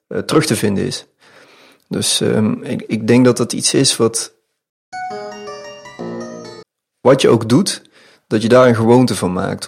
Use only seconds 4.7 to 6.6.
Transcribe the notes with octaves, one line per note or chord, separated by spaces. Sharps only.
F#5
G#3
A#5
D5
A#5
B5
A#1
D#5
A4